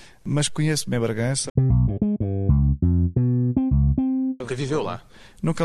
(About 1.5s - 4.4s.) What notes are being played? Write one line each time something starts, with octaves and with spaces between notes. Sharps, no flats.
C3
B1
G2
G#3
G2
C#2
F2
B2
C4
C#2
C4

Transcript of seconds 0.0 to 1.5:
Mas conheço bem Bragança.